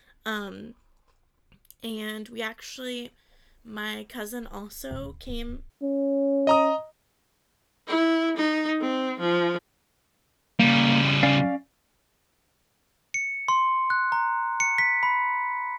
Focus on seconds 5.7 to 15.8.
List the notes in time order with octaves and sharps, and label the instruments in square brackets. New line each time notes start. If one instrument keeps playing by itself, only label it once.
[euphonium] C#4
[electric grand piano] D#5 A#5 D#6
[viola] E4
D#4
C4
F3
[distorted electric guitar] C#3 G3 [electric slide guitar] A#3
[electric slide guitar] C#4 D5 F5
[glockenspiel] C#7
C6
F#6
A#5
C#7
B6
B5